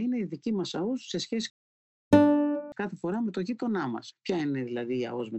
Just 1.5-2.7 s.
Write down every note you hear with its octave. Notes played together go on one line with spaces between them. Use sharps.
D4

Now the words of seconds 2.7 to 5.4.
κάθε φορά με το γείτονά μας. Ποια είναι δηλαδή η ΑΟΣ με